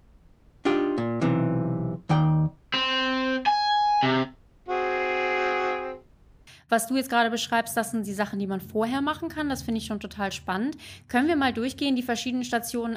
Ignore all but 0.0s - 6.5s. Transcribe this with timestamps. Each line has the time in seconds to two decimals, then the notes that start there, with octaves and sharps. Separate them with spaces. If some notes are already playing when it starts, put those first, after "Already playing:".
0.65 D4 D#4 F4 G4
0.98 A#2
1.21 B1 C3 E3
2.09 D#2 D#3 D5 G5
2.74 C4
3.46 G#5
4.03 C3
4.68 C4 F#4 G#4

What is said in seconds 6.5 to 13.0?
was du jetzt gerade beschreibst, das sind die Sachen, die man vorher machen kann. Das finde ich schon total spannend. Können wir mal durchgehen, die verschiedenen Stationen?